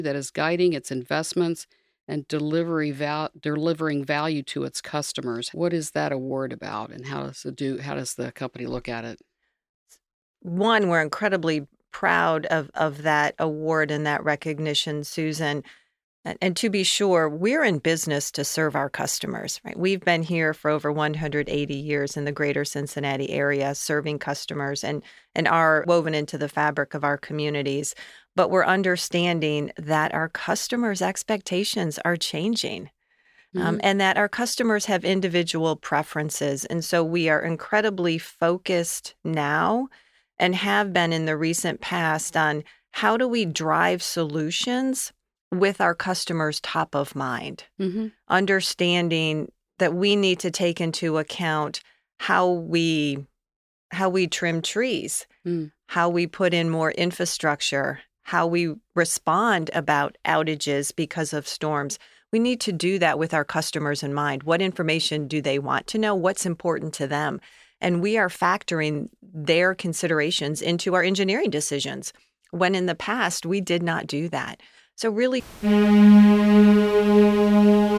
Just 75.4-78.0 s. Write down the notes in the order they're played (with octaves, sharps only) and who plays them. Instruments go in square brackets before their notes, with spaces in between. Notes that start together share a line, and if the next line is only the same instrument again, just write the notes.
[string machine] G#3